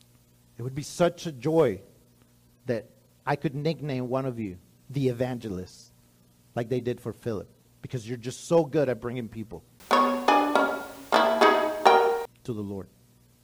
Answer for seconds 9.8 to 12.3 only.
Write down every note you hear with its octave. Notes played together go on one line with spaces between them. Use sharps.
B3 C#5
D4 D5 G#5
C#4
A#3 D4 E4
D#4 E4 G#4
A#4 G5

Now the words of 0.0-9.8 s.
It would be such a joy that I could nickname one of you the evangelist, like they did for Philip, because you're just so good at bringing people